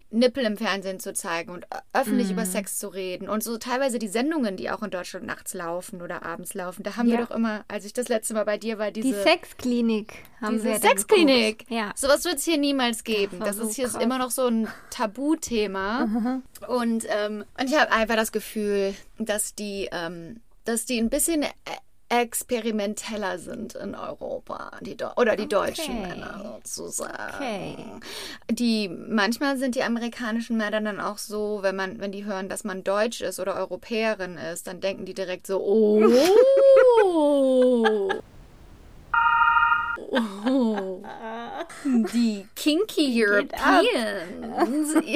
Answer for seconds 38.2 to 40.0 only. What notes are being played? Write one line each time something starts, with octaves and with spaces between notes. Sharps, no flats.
A#5 D#6 F6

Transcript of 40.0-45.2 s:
die kinky Europeans.